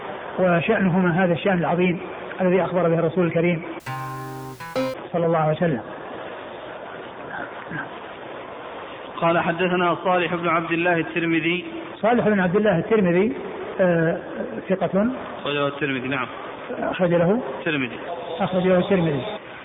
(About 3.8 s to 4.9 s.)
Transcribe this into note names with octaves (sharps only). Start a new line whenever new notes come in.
C3 D#3
E3
C3 C4 D#4 B4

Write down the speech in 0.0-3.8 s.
وشأنهما هذا الشأن العظيم الذي أخبر به الرسول الكريم